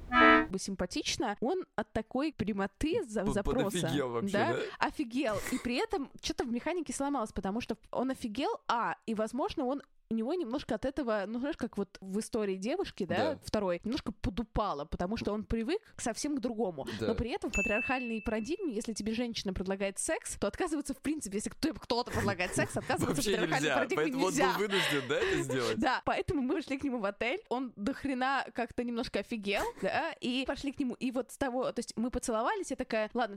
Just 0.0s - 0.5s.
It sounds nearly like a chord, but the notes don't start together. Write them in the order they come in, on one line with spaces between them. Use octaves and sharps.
B3 E4 D#4 A3